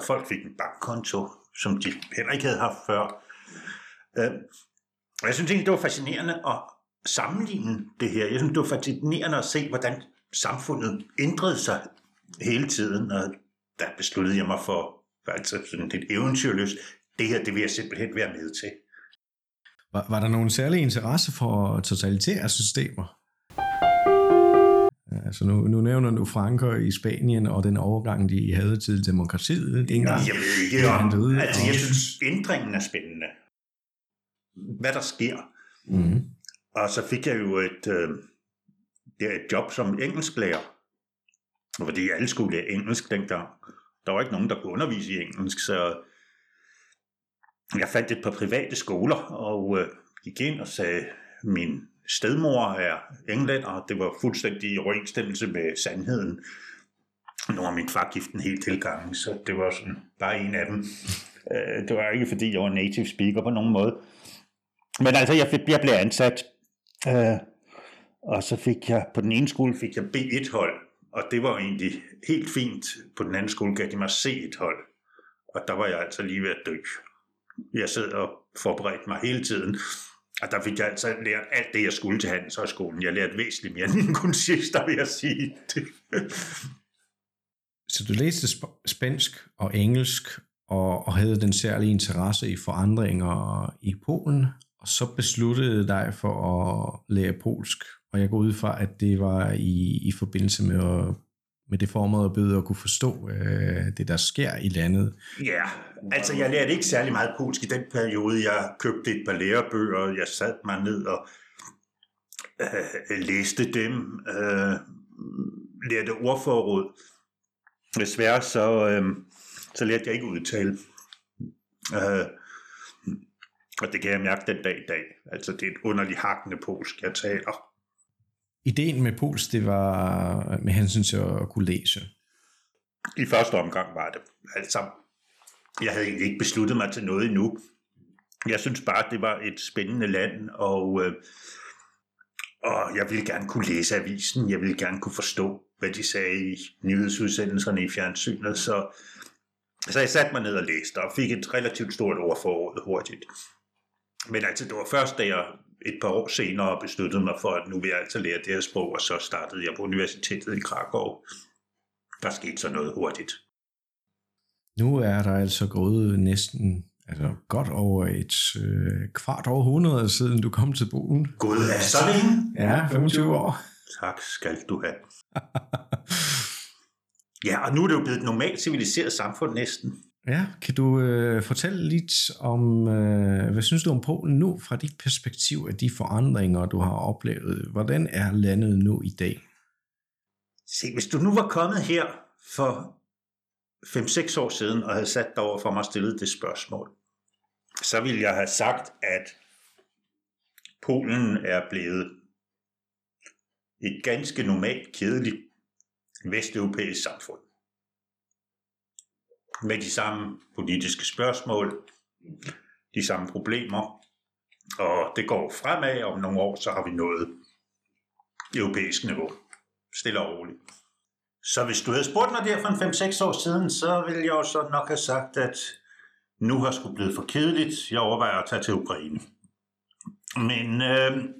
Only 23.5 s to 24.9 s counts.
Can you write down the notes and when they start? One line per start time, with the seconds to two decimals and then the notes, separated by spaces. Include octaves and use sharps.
23.58 G5
23.82 F5
24.06 G4
24.30 F4
24.54 G4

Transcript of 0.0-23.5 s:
Folk fik en bankkonto, som de heller ikke havde haft før. Øh, jeg synes egentlig, det var fascinerende at sammenligne det her. Jeg synes, det var fascinerende at se, hvordan samfundet ændrede sig hele tiden, og der besluttede jeg mig for, altså sådan et eventyrløst, det her, det vil jeg simpelthen være med til. Var, var der nogen særlig interesse for totalitære systemer?